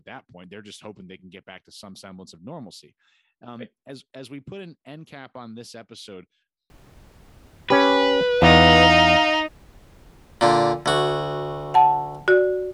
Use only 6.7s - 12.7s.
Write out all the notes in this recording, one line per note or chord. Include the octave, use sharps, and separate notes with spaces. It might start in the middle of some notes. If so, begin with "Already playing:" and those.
C#4 G4 B4
E2 D#4 F5
A#2 D3
D2 F#4
F#5 A5
F#4 D5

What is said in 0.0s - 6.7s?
at that point. They're just hoping they can get back to some semblance of normalcy. Um, right. As as we put an end cap on this episode,